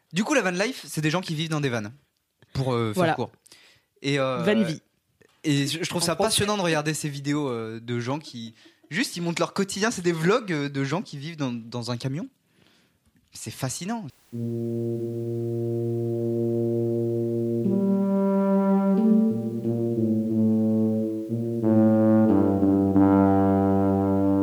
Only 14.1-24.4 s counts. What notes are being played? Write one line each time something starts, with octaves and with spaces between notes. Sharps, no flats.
A#2
A#2
G3
A3
A#2
A#2
A2
A2
A#2
A2
G2
G2
G2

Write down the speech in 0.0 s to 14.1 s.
Du coup, la van life, c'est des gens qui vivent dans des vannes. Pour euh, faire Voilà. court. Et, euh, Van vie. Et je je trouve ça passionnant de regarder ces vidéos euh, de gens qui. Juste, ils montrent leur quotidien. C'est des vlogs euh, de gens qui vivent dans, dans un camion. C'est fascinant.